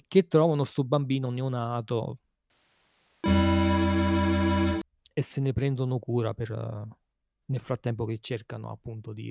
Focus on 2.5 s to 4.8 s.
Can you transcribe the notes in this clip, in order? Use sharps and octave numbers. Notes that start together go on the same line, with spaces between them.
F2 G3 E4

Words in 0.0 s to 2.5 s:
che trovano sto bambino neonato